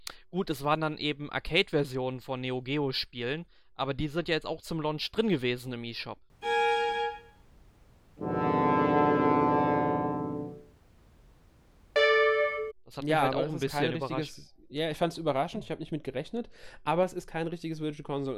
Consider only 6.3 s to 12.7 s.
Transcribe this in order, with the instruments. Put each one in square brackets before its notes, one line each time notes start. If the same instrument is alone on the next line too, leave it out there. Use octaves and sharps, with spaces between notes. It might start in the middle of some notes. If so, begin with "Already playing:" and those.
[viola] A#4 G#5
[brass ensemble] G#1 F2 B2 D3
[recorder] A4 [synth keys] D5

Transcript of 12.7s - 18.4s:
Das hat mich halt auch ein bisschen überrascht. Ja, ich fand es überraschend, ich habe nicht mit gerechnet, aber es ist kein richtiges Virtual Console.